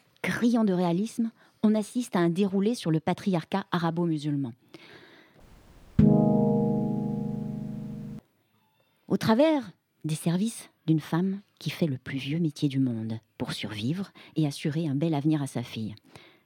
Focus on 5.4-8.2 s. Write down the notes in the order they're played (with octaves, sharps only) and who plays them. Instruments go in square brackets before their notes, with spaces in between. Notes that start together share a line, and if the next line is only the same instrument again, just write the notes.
[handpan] C3 D#3 G#3 A#3 B3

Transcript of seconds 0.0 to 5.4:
criant de réalisme, on assiste à un déroulé sur le patriarcat arabo-musulman.